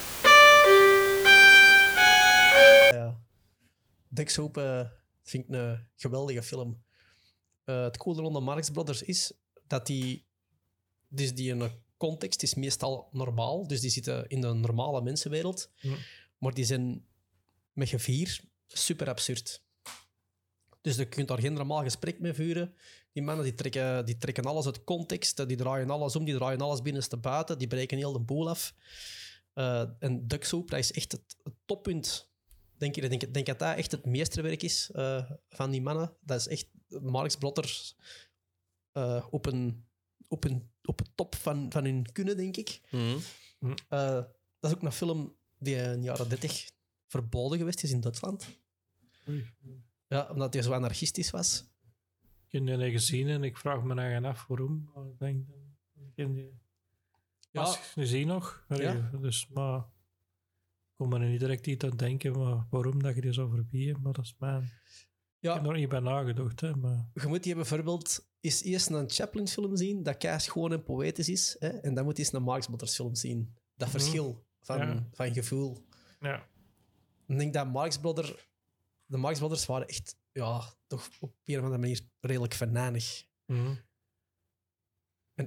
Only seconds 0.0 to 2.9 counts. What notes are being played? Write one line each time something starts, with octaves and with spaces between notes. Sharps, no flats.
D5
G4
G5
F#5 G#5
C#5 G5